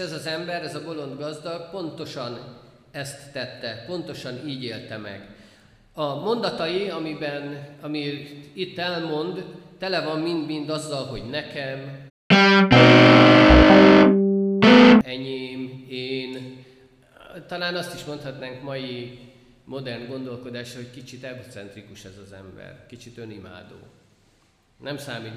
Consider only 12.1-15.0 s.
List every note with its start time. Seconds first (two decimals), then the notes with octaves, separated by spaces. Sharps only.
12.31 G3
12.72 B2 C4 D#4
13.49 B1
13.70 G3
14.64 A3 B3